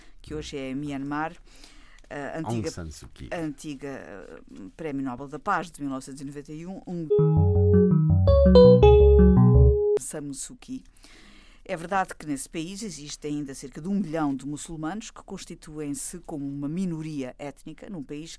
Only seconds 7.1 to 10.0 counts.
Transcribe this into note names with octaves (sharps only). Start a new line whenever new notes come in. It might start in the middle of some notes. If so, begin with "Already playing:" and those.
Already playing: G#4
D#3
F#2
F#2
F#3
D#3
F#2
C#2 C#5
F#3
B4
B2
C#2 G#4
C#2
F#3
B2
C#2